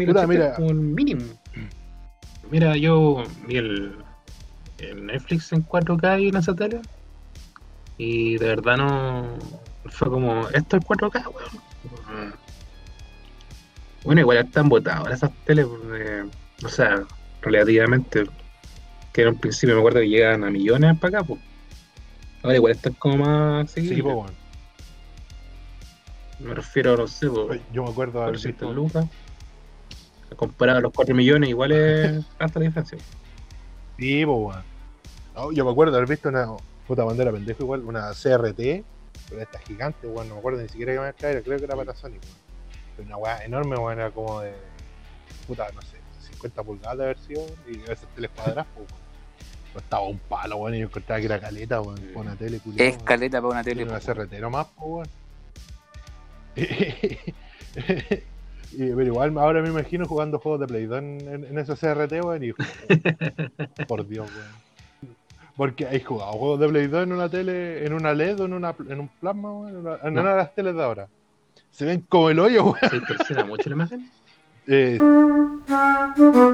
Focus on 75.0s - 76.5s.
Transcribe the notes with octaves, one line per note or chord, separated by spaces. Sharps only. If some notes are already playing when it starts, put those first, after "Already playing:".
Already playing: D4
C#4
D4
B3